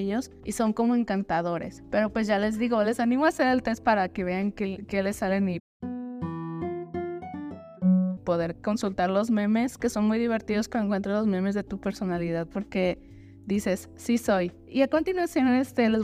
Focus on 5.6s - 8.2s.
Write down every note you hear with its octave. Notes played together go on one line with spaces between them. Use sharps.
B3
E3
F4
F4
F#5
D4
E5
F#3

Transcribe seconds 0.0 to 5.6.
ellos y son como encantadores. Pero pues ya les digo, les animo a hacer el test para que vean qué, les salen y